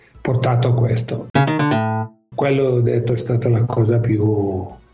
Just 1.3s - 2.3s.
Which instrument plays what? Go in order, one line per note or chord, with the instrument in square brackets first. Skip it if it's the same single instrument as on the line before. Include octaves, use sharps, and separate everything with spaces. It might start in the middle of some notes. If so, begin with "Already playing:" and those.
[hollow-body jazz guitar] C#3
D#3
D3
A2